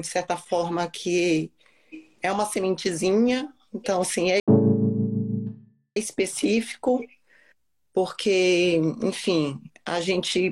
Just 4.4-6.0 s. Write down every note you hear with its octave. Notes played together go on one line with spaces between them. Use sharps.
A2 C#3 G3 A3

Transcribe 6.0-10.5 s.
específico, porque, enfim, a gente,